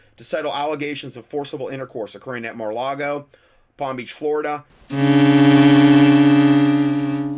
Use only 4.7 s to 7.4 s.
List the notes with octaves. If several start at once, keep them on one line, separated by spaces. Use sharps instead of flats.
C#3 D4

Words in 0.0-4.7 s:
to settle allegations of forcible intercourse occurring at Mar-Lago, Palm Beach, Florida.